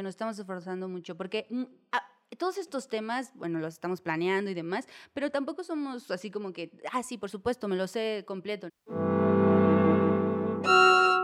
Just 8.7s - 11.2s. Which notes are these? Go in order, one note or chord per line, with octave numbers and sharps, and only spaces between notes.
G2 C3 E3 A3
F#4 E6 F6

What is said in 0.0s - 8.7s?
Nos estamos esforzando mucho porque mm, ah, todos estos temas, bueno, los estamos planeando y demás, pero tampoco somos así como que, ah, sí, por supuesto, me lo sé completo,